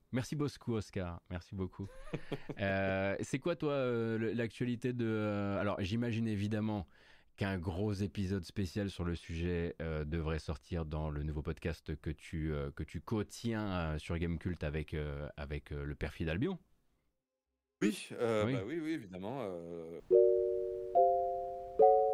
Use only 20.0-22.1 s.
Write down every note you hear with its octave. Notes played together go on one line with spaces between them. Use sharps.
F#4 A#4 D5
G4 C5 F5
A4 C#5 F#5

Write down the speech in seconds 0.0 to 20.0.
Merci beaucoup, Oscar. Merci beaucoup. Euh, c'est quoi, toi, euh, l'actualité de. Euh, alors, j'imagine évidemment qu'un gros épisode spécial sur le sujet devrait sortir dans le nouveau podcast que tu, que tu co-tiens sur Gamecult avec, avec le perfide Albion. Oui, oui. Bah oui, oui, évidemment.